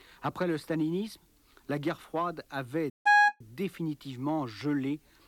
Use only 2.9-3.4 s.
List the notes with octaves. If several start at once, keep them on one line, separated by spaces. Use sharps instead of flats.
G#5